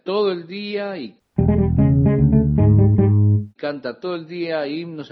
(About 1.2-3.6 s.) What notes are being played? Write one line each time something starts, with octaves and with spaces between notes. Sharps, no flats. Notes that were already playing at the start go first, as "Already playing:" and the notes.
E1 G3
G#3
G3
C#3 G#3
G#3
D2
A3
G#2 G#3
G3
G#2 G3